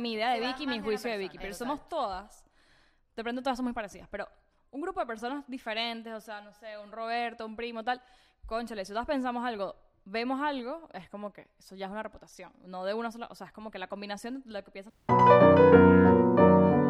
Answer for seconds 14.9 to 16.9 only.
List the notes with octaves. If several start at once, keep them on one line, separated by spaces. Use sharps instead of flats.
B2 F#3 B3 B5
B5
B4
D5
F#2 D#3 F#3 D5
B4
F#2 F3 B3 A#4
A#2 F#3 B3
F#2 D#3 F#3 A#3 D5
D3 F#3 B3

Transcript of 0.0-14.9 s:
mi idea de va Vicky mi juicio de persona, Vicky, pero total. somos todas, de pronto todas son muy parecidas, pero un grupo de personas diferentes, o sea, no sé, un Roberto, un primo, tal, conchale, si todas pensamos algo, vemos algo, es como que eso ya es una reputación, no de una sola, o sea, es como que la combinación de lo que piensan